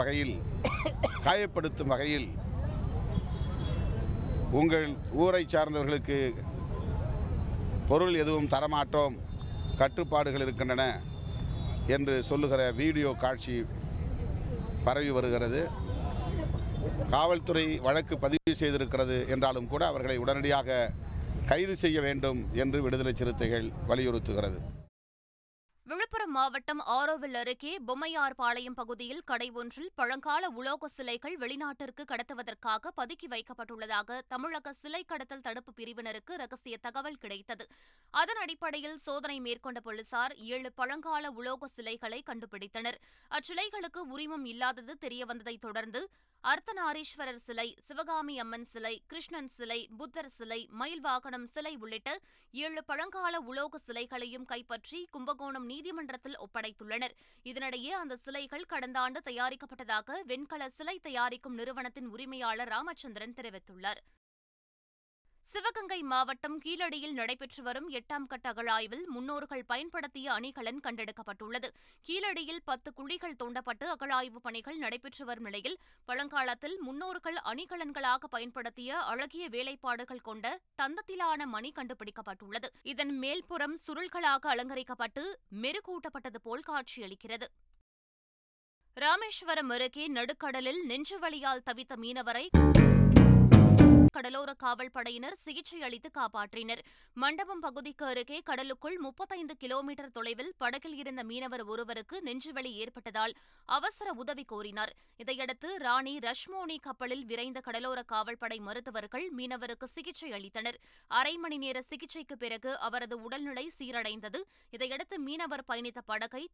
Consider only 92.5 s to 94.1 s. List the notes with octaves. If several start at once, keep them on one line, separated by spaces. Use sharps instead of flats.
D2
F#1 G#2 C#3
B1 F#2 A2 D#3
G1 G#2 C3 E3
D#1 B1 F2 D4